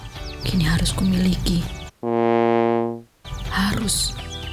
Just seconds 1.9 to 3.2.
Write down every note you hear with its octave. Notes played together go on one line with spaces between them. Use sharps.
A#2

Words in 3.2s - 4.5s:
harus.